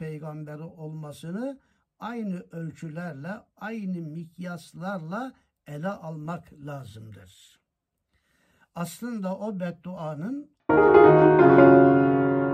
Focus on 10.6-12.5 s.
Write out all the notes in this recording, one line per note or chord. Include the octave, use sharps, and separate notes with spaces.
D#2 D#3 A#4
G#4
F#4
F4 G#4
D#2 D#3 D#4 F#4
D#4 F#4
G#1 F#2 C#3 F4
F#4
C#4 F4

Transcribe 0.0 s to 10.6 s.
peygamberi olmasını aynı ölçülerle, aynı mikyaslarla ele almak lazımdır. Aslında o bedduanın,